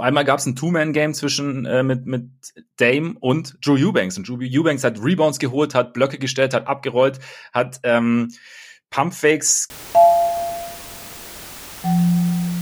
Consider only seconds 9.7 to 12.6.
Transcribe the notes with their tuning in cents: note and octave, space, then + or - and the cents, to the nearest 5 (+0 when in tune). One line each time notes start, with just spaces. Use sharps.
F5 -35 A5 -35
F3 +0 F#5 +40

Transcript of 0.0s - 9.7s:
einmal gab es ein Two-Man-Game zwischen äh, mit, mit Dame und Drew Eubanks. Und Drew Eubanks hat Rebounds geholt, hat Blöcke gestellt, hat abgerollt, hat ähm, Pumpfakes